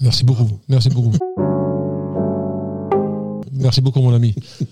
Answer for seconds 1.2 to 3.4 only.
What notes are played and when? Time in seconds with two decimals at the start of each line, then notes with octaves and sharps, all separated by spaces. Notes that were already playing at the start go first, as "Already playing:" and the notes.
Already playing: F#4
1.37 G2 D3 F#3 A3 C#4
2.14 G2 D3 F#3 A3 C#4
2.92 G#2 D#3 G#3 C4 G4